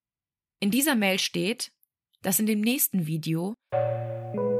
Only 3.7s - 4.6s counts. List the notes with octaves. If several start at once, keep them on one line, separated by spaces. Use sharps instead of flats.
A#2 C#5 D5 F#5
G#3 B4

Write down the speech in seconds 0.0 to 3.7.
In dieser Mail steht, dass in dem nächsten Video